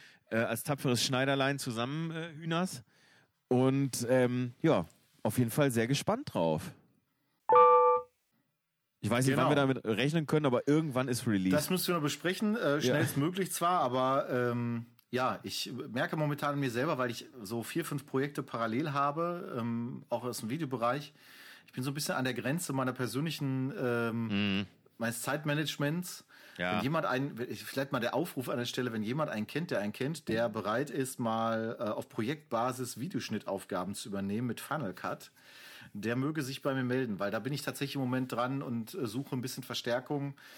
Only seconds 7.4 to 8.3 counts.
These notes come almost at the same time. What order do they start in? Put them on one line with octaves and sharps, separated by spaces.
A5 B4 D6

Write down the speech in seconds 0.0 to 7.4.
äh, als tapferes Schneiderlein zusammen äh, hühnerst. Und ähm, ja, auf jeden Fall sehr gespannt drauf.